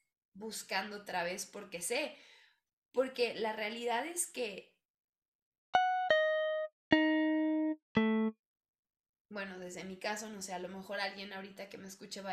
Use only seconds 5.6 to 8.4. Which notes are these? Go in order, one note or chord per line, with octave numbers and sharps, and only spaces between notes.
F#5
D#5
D#4
A3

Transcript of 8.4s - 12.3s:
bueno, desde mi caso, no sé, a lo mejor alguien ahorita que me escuche va